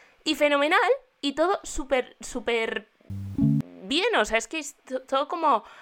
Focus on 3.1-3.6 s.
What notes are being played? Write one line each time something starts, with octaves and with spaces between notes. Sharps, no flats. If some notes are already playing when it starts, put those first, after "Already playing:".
Already playing: G2
D3 A3 C#4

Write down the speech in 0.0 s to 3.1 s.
y fenomenal, y todo súper, súper